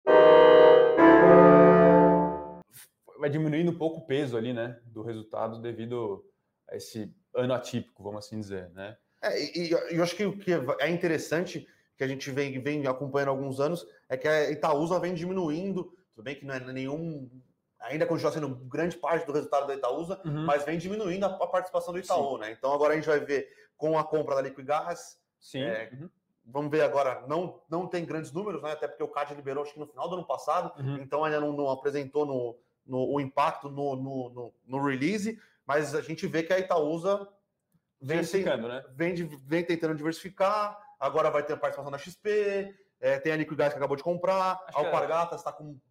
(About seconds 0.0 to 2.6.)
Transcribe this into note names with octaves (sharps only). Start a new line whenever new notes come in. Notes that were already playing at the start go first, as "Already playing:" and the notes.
B2 D#3 F3 D#4 G4 G#4
D2 F3 E4
D2 F3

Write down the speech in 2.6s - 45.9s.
vai diminuindo um pouco o peso ali, né, do resultado devido a esse ano atípico, vamos assim dizer, né? É, e, eu acho que o que é interessante que a gente vem, vem acompanhando há alguns anos é que a Itaúsa vem diminuindo, tudo bem que não é nenhum ainda continua sendo grande parte do resultado da Itaúsa, uhum. mas vem diminuindo a, a participação do Itaú, Sim. né? Então agora a gente vai ver com a compra da Liquigás. Sim. É, uhum. Vamos ver agora, não, não tem grandes números, né? Até porque o CAD liberou acho que no final do ano passado, uhum. então ainda não, não apresentou no, no, o impacto no, no, no, release, mas a gente vê que a Itaúsa vem, tem, né? vem, vem tentando diversificar, agora vai ter a participação da XP, é, tem a Liquigás que acabou de comprar, acho a Alpargatas está